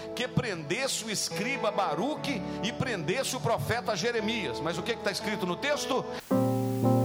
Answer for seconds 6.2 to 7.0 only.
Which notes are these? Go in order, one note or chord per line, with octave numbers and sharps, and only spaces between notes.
A#2 G3 C4 G4
A#2 G3 C4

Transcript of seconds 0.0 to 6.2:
que prendesse o escriba Baruque e prendesse o profeta Jeremias. Mas o que está escrito no texto?